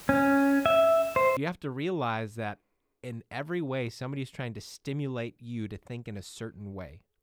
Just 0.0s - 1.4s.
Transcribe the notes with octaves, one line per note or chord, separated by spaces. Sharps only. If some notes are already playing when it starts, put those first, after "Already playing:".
C#4
E5
C5